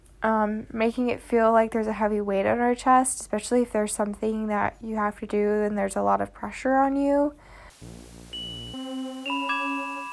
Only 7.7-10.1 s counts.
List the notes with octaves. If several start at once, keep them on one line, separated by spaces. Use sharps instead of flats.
A#1
F#7
C4
C#4 B5 E7 F7
D6 G#6 E7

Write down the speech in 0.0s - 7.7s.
um, making it feel like there's a heavy weight on our chest, especially if there's something that you have to do and there's a lot of pressure on you.